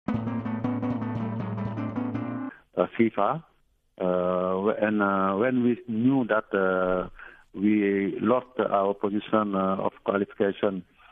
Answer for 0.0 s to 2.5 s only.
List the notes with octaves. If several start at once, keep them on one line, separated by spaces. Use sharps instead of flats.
A3 B3
A2
A#3 C4
A2
A3 B3
A2 B3 C#4
B3 C#4
A2
A3 B3
A2
G3 A3
A2 F#3 G#3
G3 A3
A2
C4 D4
A2
B3 C#4
A#2 C4 D4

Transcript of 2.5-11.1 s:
uh, FIFA. Uh, and uh, when we knew that uh, we lost our position uh, of qualification